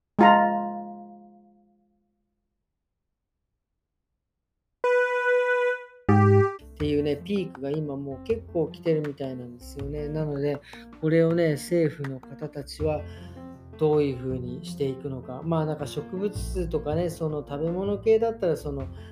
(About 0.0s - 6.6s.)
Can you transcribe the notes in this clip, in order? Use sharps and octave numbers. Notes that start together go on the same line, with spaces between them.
G#3 F4 A#5
B4
G#2 G4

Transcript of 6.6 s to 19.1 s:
ていうね、ピークが今もう結構来てるみたいなんですよね。なので、これをね、政府の方たちは、どういうふうにしていくのか。まあなんか植物とかね、その食べ物系だったら、その